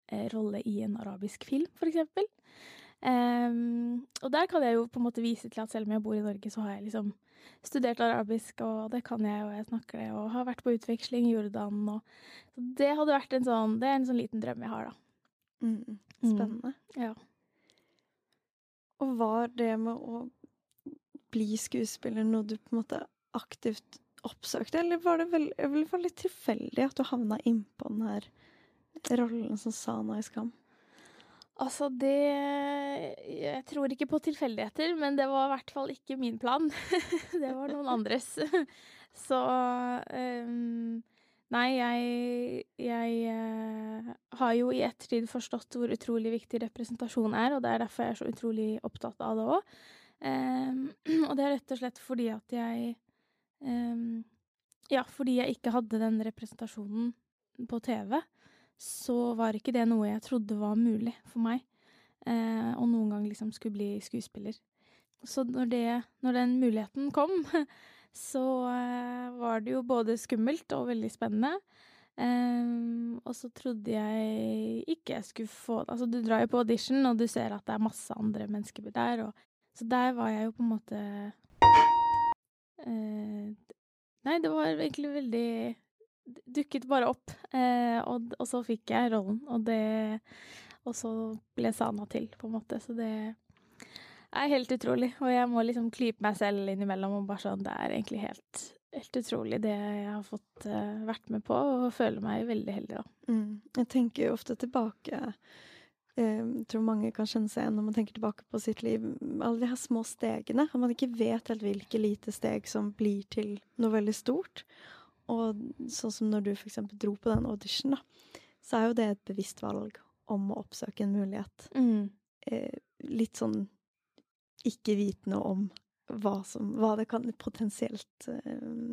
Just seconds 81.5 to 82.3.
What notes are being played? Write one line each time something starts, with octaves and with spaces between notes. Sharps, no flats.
A#5